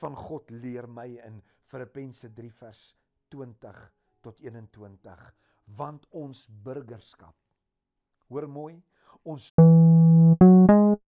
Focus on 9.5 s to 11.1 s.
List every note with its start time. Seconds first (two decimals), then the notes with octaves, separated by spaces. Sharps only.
9.58 E3
10.41 F#3
10.69 G#3